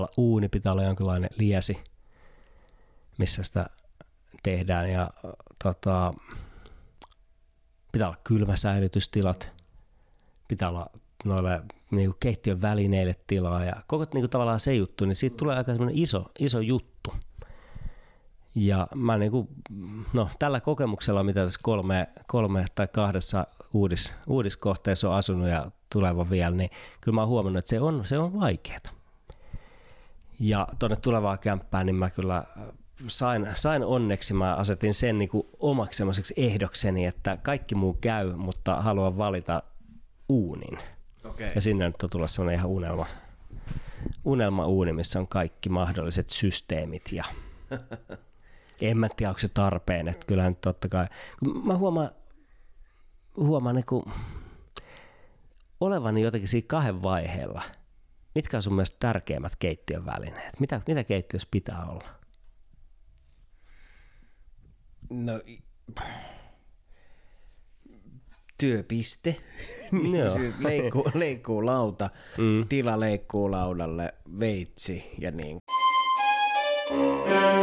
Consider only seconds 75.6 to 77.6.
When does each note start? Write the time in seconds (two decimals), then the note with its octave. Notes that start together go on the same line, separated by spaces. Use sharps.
75.71 C6
76.17 G#5
76.57 D5
76.90 C#2
77.25 G3